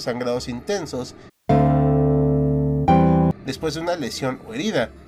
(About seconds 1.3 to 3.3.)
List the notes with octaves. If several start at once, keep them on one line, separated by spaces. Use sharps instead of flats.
D2 D3 A3 C4 F5
E2 E3 G3 C4 G5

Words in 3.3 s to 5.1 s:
después de una lesión o herida.